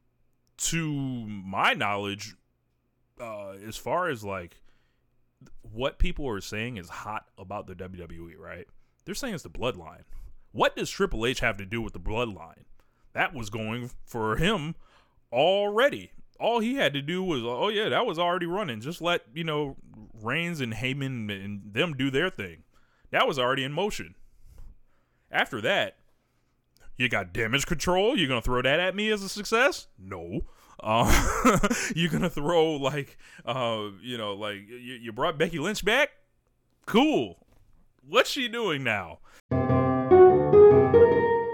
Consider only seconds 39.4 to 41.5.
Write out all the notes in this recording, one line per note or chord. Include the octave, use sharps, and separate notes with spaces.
C3
C3
F#4
D2
G#4
C3
A#4
A#4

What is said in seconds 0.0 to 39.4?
To my knowledge, uh, as far as like what people are saying is hot about the WWE, right? They're saying it's the bloodline. What does Triple H have to do with the bloodline? That was going for him already all he had to do was, oh yeah, that was already running. Just let you know Reigns and Heyman and them do their thing. That was already in motion. After that, you got damage control. You're gonna throw that at me as a success? No. Uh, you're gonna throw like, uh, you know, like you, you brought Becky Lynch back. Cool. What's she doing now?